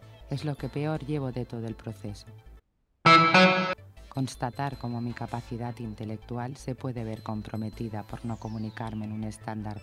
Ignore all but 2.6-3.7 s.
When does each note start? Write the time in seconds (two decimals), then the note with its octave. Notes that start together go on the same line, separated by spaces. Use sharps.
3.06 E3
3.34 F#3